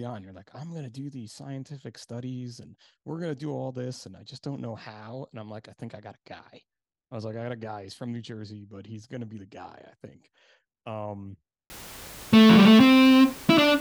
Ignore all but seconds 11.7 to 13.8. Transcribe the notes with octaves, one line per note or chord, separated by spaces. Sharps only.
A3
F3
G3
A3
C4
E4
D4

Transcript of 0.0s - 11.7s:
on you're like i'm going to do these scientific studies and we're going to do all this and i just don't know how and i'm like i think i got a guy. I was like i got a guy he's from new jersey but he's going to be the guy i think. Um